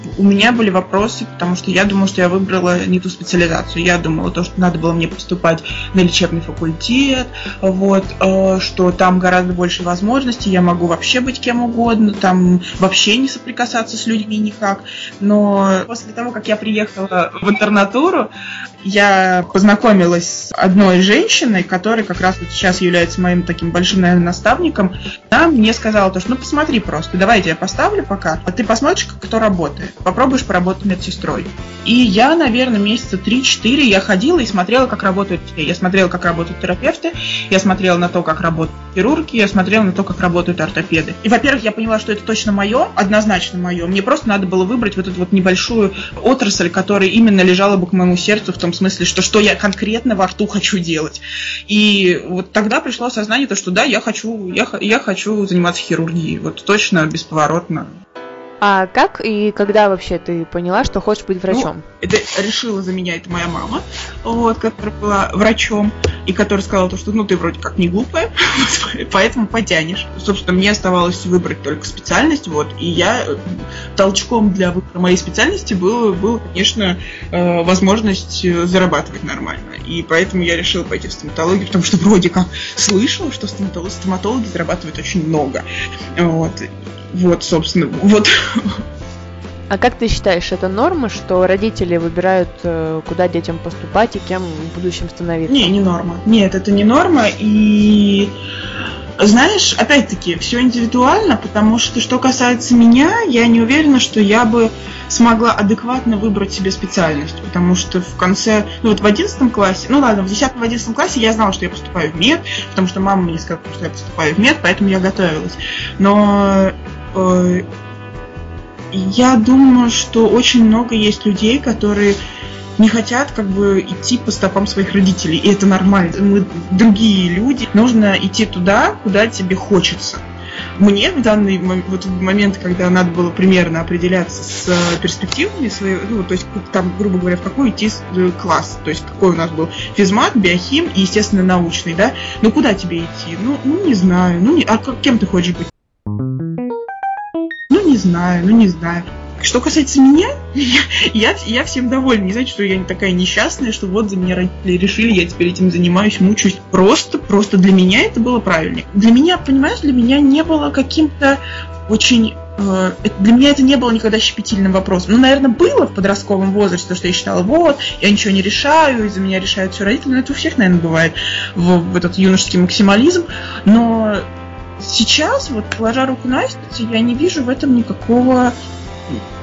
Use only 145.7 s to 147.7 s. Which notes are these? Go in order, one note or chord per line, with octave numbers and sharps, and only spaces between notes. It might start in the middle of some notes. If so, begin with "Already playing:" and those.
G#2
C3
E3
B3
A#4
G5
G5
G#5
E4
A#6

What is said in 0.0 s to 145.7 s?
у меня были вопросы, потому что я думала, что я выбрала не ту специализацию. Я думала, то, что надо было мне поступать на лечебный факультет, вот, э, что там гораздо больше возможностей, я могу вообще быть кем угодно, там вообще не соприкасаться с людьми никак. Но после того, как я приехала в интернатуру, я познакомилась с одной женщиной, которая как раз вот сейчас является моим таким большим, наверное, наставником. Она мне сказала то, что ну посмотри просто, давай я тебя поставлю пока, а ты посмотришь, как кто работает. Попробуешь поработать медсестрой. И я, наверное, месяца 3-4 я ходила и смотрела, как работают все. Я смотрела, как работают терапевты, я смотрела на то, как работают хирурги, я смотрела на то, как работают ортопеды. И, во-первых, я поняла, что это точно мое, однозначно мое. Мне просто надо было выбрать вот эту вот небольшую отрасль, которая именно лежала бы к моему сердцу в том смысле, что что я конкретно во рту хочу делать. И вот тогда пришло сознание, то, что да, я хочу, я, я хочу заниматься хирургией. Вот точно, бесповоротно. А как и когда вообще ты поняла, что хочешь быть врачом? Ну, это решила за меня это моя мама, вот, которая была врачом, и которая сказала то, что ну ты вроде как не глупая, поэтому потянешь. Собственно, мне оставалось выбрать только специальность, вот, и я э, толчком для выбора моей специальности было, было конечно, э, возможность э, зарабатывать нормально. И поэтому я решила пойти в стоматологию, потому что вроде как слышала, что стоматологи зарабатывают очень много. Вот. Вот, собственно, вот. А как ты считаешь, это норма, что родители выбирают, э, куда детям поступать и кем в будущем становиться? Не, не норма. Нет, это не норма. И знаешь, опять-таки, все индивидуально, потому что, что касается меня, я не уверена, что я бы смогла адекватно выбрать себе специальность, потому что в конце, ну вот в одиннадцатом классе, ну ладно, в десятом, в одиннадцатом классе я знала, что я поступаю в мед, потому что мама мне сказала, что я поступаю в мед, поэтому я готовилась. Но я думаю, что очень много есть людей, которые не хотят как бы идти по стопам своих родителей, и это нормально. Мы другие люди, нужно идти туда, куда тебе хочется. Мне в данный вот в момент, когда надо было примерно определяться с э, перспективами своей, ну, то есть там, грубо говоря, в какой идти э, класс, то есть какой у нас был физмат, биохим и, естественно, научный, да, ну куда тебе идти? Ну, ну не знаю, ну не, а кем ты хочешь быть?